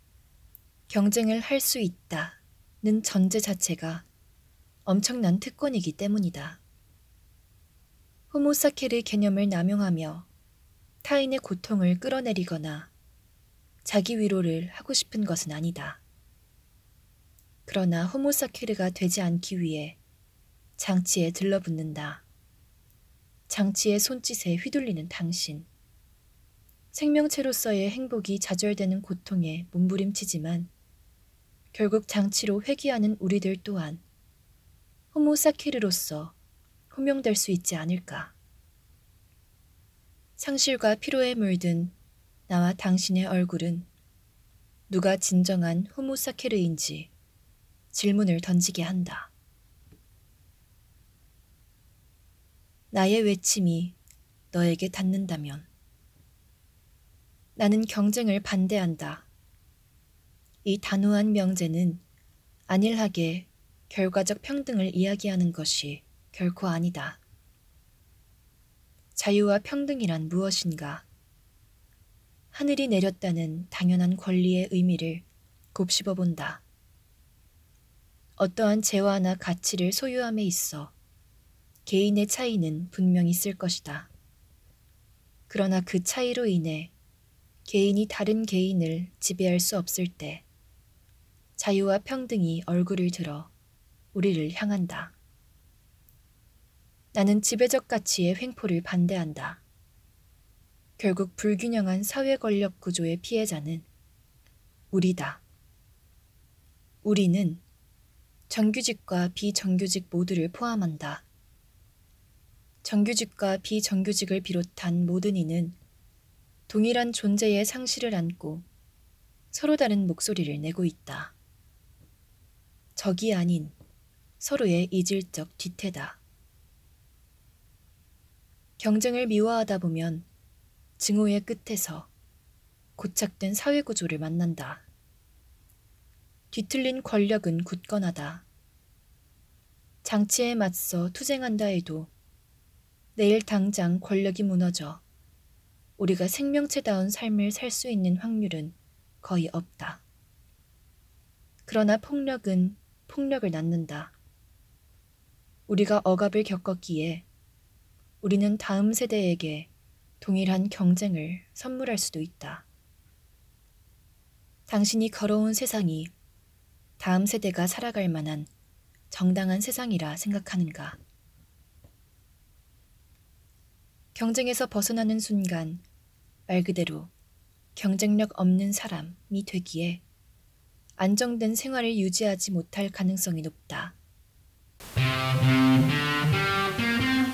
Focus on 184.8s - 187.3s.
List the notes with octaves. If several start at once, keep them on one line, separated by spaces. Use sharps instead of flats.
C3
C3
D3
G3
A#3
C4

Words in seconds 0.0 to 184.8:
경쟁을 할 수 있다는 전제 자체가 엄청난 특권이기 때문이다. 호모사케르 개념을 남용하며 타인의 고통을 끌어내리거나 자기 위로를 하고 싶은 것은 아니다. 그러나 호모사키르가 되지 않기 위해 장치에 들러붙는다. 장치의 손짓에 휘둘리는 당신. 생명체로서의 행복이 좌절되는 고통에 몸부림치지만 결국 장치로 회귀하는 우리들 또한 호모사키르로서 호명될 수 있지 않을까. 상실과 피로에 물든 나와 당신의 얼굴은 누가 진정한 호모사케르인지 질문을 던지게 한다. 나의 외침이 너에게 닿는다면 나는 경쟁을 반대한다. 이 단호한 명제는 안일하게 결과적 평등을 이야기하는 것이 결코 아니다. 자유와 평등이란 무엇인가? 하늘이 내렸다는 당연한 권리의 의미를 곱씹어 본다. 어떠한 재화나 가치를 소유함에 있어 개인의 차이는 분명히 있을 것이다. 그러나 그 차이로 인해 개인이 다른 개인을 지배할 수 없을 때 자유와 평등이 얼굴을 들어 우리를 향한다. 나는 지배적 가치의 횡포를 반대한다. 결국 불균형한 사회 권력 구조의 피해자는 우리다. 우리는 정규직과 비정규직 모두를 포함한다. 정규직과 비정규직을 비롯한 모든 이는 동일한 존재의 상실을 안고 서로 다른 목소리를 내고 있다. 적이 아닌 서로의 이질적 뒤태다. 경쟁을 미화하다 보면 증오의 끝에서 고착된 사회 구조를 만난다. 뒤틀린 권력은 굳건하다. 장치에 맞서 투쟁한다 해도 내일 당장 권력이 무너져 우리가 생명체다운 삶을 살 수 있는 확률은 거의 없다. 그러나 폭력은 폭력을 낳는다. 우리가 억압을 겪었기에 우리는 다음 세대에게 동일한 경쟁을 선물할 수도 있다. 당신이 걸어온 세상이 다음 세대가 살아갈 만한 정당한 세상이라 생각하는가? 경쟁에서 벗어나는 순간 말 그대로 경쟁력 없는 사람이 되기에 안정된 생활을 유지하지 못할 가능성이 높다.